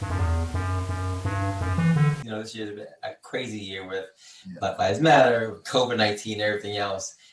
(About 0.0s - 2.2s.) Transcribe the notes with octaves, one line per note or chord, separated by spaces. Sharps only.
G2
F#2
E2
F#2
F#2
G2
F#2
E3
D3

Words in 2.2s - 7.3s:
you know this year's been a crazy year with yeah. Black Lives Matter, COVID nineteen, everything else.